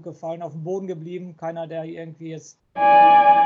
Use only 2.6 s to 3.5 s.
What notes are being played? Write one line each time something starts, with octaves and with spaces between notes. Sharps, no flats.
D5 G#5